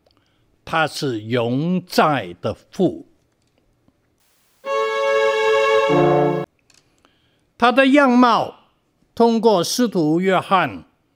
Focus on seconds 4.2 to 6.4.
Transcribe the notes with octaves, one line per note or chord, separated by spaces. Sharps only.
A4 C#5
D3 F3